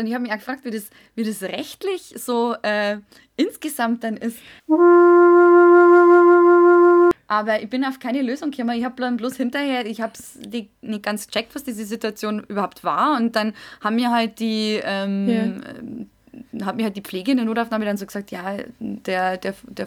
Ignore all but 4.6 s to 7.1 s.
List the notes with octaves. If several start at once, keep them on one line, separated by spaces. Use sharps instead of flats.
D#4
F4